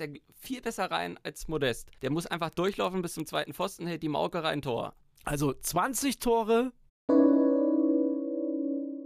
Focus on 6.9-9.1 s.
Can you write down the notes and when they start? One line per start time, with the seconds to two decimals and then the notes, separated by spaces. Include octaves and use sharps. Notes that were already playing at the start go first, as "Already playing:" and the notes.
7.09 C#4 D#4 E4 B4 C#5 D5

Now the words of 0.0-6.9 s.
er viel besser rein als Modest. Der muss einfach durchlaufen bis zum zweiten Pfosten, hält die Mauke rein, Tor. Also 20 Tore